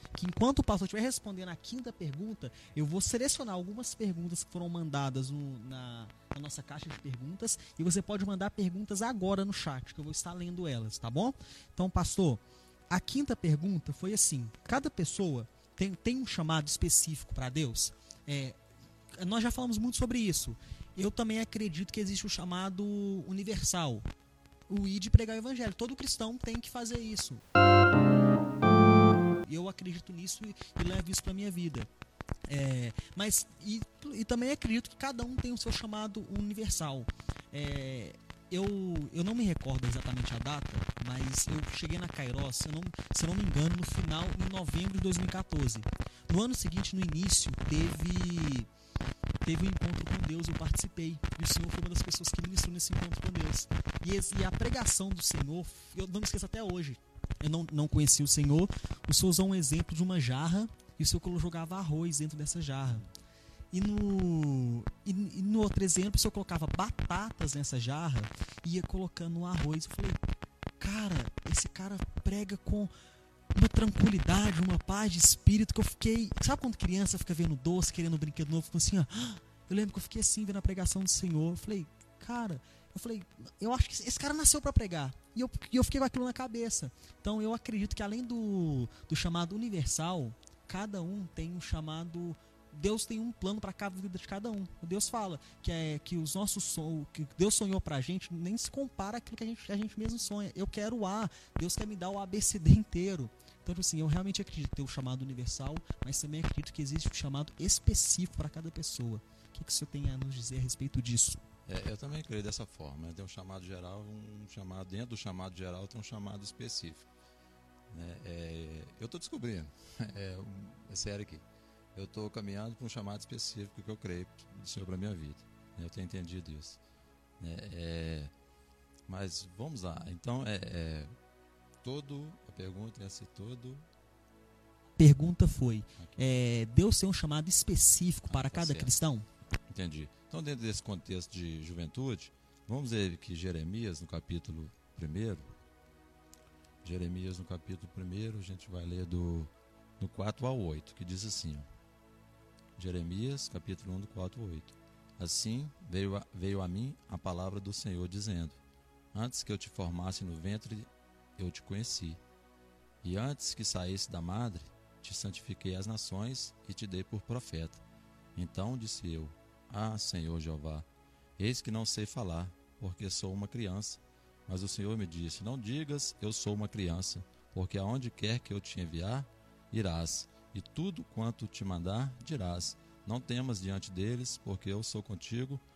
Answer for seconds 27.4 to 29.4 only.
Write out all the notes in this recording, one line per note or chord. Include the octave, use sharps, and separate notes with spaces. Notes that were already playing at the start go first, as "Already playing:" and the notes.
G2 F4 C5 F5 E6 F6
C3 G#3 D4 D#4
G#2 F3 A3 G5 D6
F3